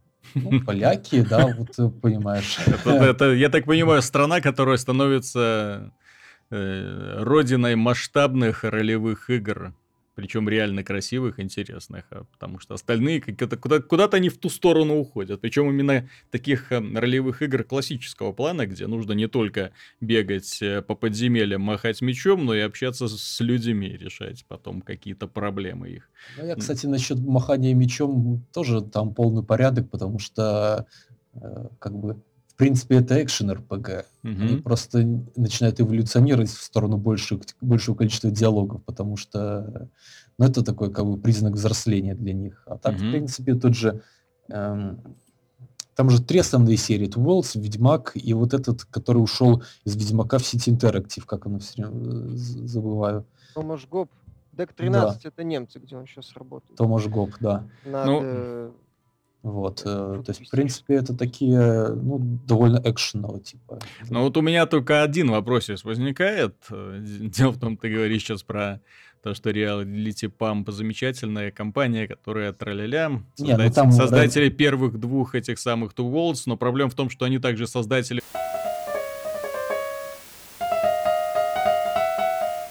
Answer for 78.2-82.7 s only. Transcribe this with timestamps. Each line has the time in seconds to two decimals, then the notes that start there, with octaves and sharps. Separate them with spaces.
78.35 E5 F#5
78.54 E5
78.65 D#5 F5
78.87 D5
78.94 C#5 D#5
79.25 D#5
79.34 D5
79.44 C#5
79.54 C5 D5
79.70 C#5 D#5
80.61 F5
80.72 E5
80.83 D#5 F5
81.05 D#5 F5
81.35 D#5 F5
81.56 F#5
81.65 D#5 F5
81.85 F5
81.96 E5 F#5
82.18 E5 F#5
82.41 D#5 F5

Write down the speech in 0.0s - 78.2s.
Ну, поляки, да, вот э, понимаешь. Это, это, я так понимаю, страна, которая становится э, родиной масштабных ролевых игр. Причем реально красивых, интересных, а потому что остальные куда- куда-то они в ту сторону уходят. Причем именно таких э, ролевых игр классического плана, где нужно не только бегать э, по подземельям, махать мечом, но и общаться с людьми, решать потом какие-то проблемы их. Ну, я, кстати, насчет махания мечом тоже там полный порядок, потому что э, как бы принципе, это экшен РПГ. Угу. Они просто начинают эволюционировать в сторону большего, большего количества диалогов, потому что ну, это такой как бы признак взросления для них. А так, угу. в принципе, тот же... Эм, там же три основные серии. Two Worlds, Ведьмак и вот этот, который ушел из Ведьмака в City Interactive, как оно все время э, забываю. Томаш Гоп. Дек 13 да. это немцы, где он сейчас работает. Томаш Гоп, да. Надо ну, вот, э, то есть, в принципе, это такие, ну, довольно экшенового типа. Ну, вот у меня только один вопрос сейчас возникает. Дело в том, ты говоришь сейчас про то, что Reality Pump замечательная компания, которая траля ну, создатель, там... создатели первых двух этих самых Two Worlds, но проблема в том, что они также создатели